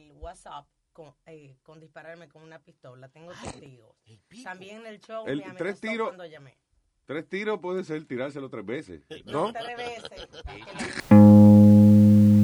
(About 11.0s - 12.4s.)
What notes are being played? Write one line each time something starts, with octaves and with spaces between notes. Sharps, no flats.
G#2